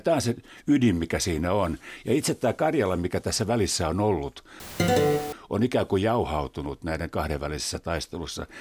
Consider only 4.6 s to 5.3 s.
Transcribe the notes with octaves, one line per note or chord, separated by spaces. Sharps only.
F3
B3
D3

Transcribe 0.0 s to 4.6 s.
Tämä on se ydin, mikä siinä on. Ja itse tämä Karjala, mikä tässä välissä on ollut,